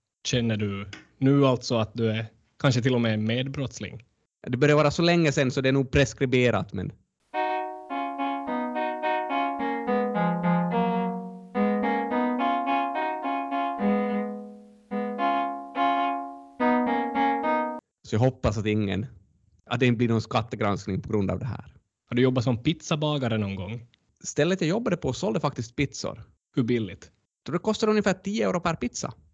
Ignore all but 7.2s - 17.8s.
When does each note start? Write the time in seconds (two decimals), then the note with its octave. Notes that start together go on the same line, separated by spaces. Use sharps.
7.34 D#4 F#4
7.90 C#4 F4
8.18 C#4 F4
8.46 B3 D#4
8.74 D#4 F#4
9.02 D#4 F#4
9.30 C#4 F4
9.58 A#3 C#4
9.86 G#3 B3
10.14 F3 G#3
10.42 F3 G#3
10.71 F#3 A#3
11.54 G#3 B3
11.82 A#3 C#4
12.10 B3 D#4
12.38 C#4 F4
12.67 C#4 F4
12.94 D#4 F#4
13.23 C#4 F4
13.51 C#4 F4
13.79 G#3 B3
14.90 G#3 B3
15.19 C#4 F4
15.75 C#4 F4
16.59 B3 D#4
16.86 A#3 C#4
17.15 A#3 C#4
17.43 B3 D#4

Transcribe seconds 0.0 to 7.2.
Känner du nu alltså att du är kanske till och med medbrottsling? Det börjar vara så länge sedan så det är nog preskriberat, men